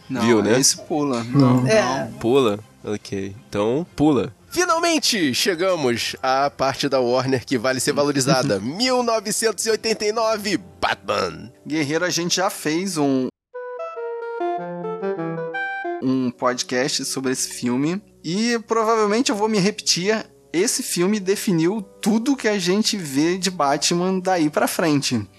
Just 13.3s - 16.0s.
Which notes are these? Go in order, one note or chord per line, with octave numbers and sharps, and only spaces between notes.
B4
E5
A#4
A#4
F4
F3
A4
G3
E3
B4
G5
F4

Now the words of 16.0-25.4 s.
um podcast sobre esse filme. E provavelmente eu vou me repetir. Esse filme definiu tudo que a gente vê de Batman daí pra frente.